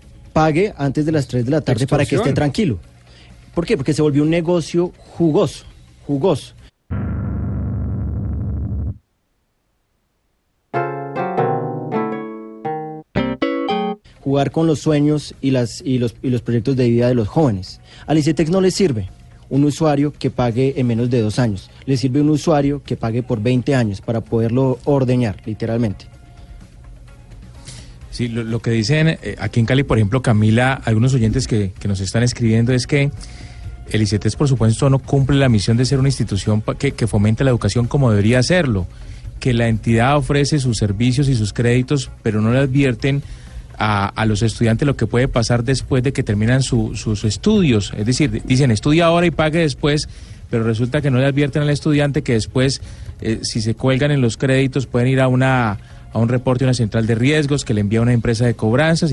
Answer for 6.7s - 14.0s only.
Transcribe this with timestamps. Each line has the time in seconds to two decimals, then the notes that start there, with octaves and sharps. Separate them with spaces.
6.91 D1 C#2 G2 B2
10.74 C#3 F4 A4 C5
11.16 F#3 F4 G4 C5
11.37 B2 D3 D#3 C4
11.92 D3 A3 E4
12.12 C#5
12.65 D#3
13.16 C2 G3 A#3 C4
13.42 C#4 E4 B4 C#5
13.69 F#3 A3 G#4 G5